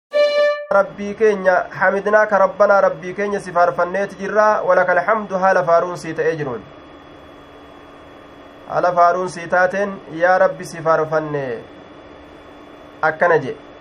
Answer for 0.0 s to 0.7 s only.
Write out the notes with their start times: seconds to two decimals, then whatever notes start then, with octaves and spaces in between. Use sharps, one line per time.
0.14 D5